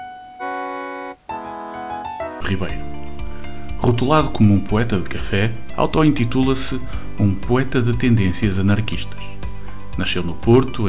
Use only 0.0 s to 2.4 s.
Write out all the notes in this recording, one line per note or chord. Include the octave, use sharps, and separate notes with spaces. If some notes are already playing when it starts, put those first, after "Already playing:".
Already playing: F#5
C#4 F#4 B4 F#5
G#3 B3 E4 A5
G#5
F#5
G#5
A5
B3 D#4 F#4 E5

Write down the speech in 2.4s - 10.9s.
Ribeiro. Rotulado como um poeta de café, auto-intitula-se um poeta de tendências anarquistas. Nasceu no Porto